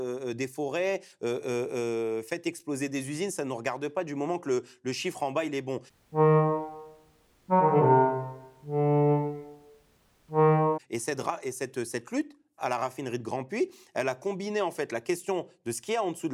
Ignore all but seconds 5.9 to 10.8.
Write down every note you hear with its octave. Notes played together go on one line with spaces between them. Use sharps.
D#3
F#3
D#3
D3
C3
D3
D#3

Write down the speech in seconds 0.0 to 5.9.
des forêts, faites exploser des usines ça ne nous regarde pas du moment que le, chiffre en bas, il est bon.